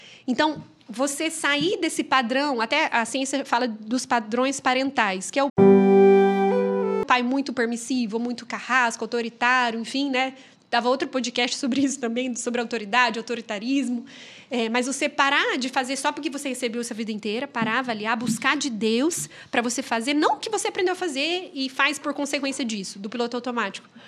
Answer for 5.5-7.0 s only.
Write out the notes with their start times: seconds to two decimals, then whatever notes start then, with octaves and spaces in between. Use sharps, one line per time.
5.58 G3 B3 G4
6.51 B4
6.83 A4